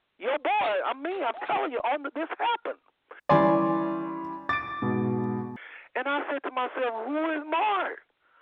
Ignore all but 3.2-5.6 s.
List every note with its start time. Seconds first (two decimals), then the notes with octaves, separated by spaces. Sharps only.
3.29 E3 G3 C#4 D5 G#5 C6
4.49 D6 A6 D7
4.82 G#2 B2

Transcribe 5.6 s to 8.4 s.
And I said to myself, Who is Mark?